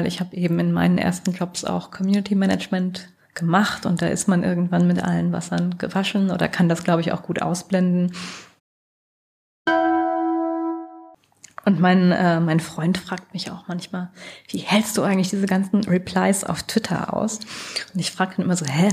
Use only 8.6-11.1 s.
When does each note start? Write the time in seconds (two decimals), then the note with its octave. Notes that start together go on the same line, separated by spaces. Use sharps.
9.67 E4 F#5 G6